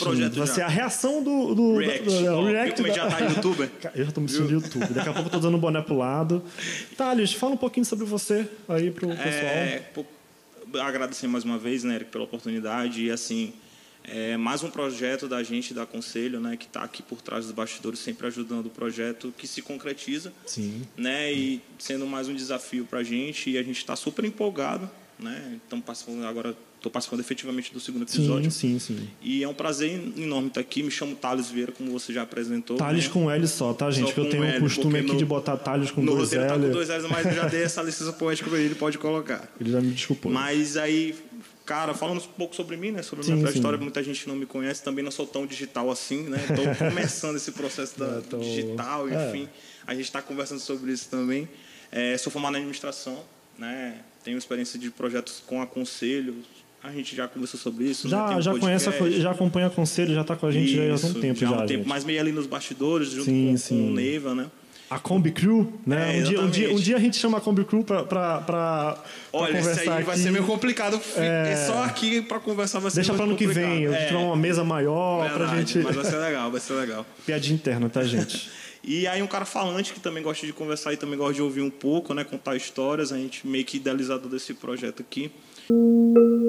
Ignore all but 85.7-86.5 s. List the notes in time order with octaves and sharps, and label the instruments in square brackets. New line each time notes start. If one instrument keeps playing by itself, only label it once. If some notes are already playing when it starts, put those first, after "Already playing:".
Already playing: [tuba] A#3 [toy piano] A#4
[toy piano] A#4